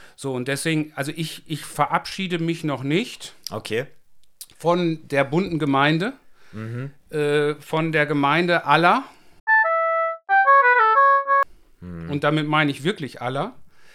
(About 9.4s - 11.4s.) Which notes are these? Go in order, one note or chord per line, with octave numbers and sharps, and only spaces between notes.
A5
E5
G5
C#5
B4
B4
A4
C#5
C#5